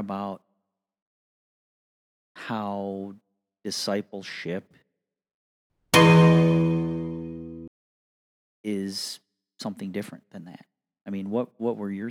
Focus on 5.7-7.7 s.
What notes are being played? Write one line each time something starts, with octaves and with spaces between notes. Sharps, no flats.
E2 D#5 C6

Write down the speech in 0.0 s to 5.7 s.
about how discipleship